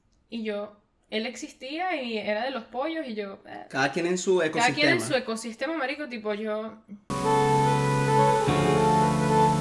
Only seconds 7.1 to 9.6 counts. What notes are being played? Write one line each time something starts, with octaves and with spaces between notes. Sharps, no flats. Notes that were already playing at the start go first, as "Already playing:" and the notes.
Already playing: C#2 C#3 F#3 B3 F#4
A4
B4
A4
C#5
B4
A4
G#4
D2 D3 F3 A3 C#4 F#4
G#4
A4
B4
B4
A4